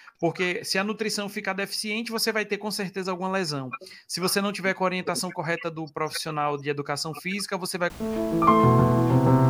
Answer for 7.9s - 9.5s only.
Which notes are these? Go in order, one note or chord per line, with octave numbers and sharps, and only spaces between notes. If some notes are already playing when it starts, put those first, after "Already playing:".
A3
E4
E3
D6
A3 C6
B2
B2
E3
C3
C3